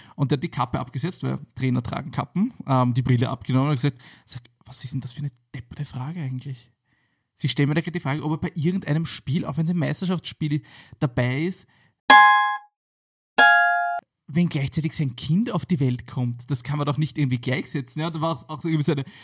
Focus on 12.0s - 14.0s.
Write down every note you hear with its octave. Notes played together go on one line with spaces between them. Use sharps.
G#5 C6
F5 G#5